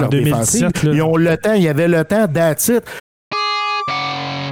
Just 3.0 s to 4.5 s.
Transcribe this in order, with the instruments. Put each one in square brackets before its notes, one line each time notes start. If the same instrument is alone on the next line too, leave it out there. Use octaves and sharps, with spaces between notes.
[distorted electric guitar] G#4 [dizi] D6
[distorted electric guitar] C#3 F#5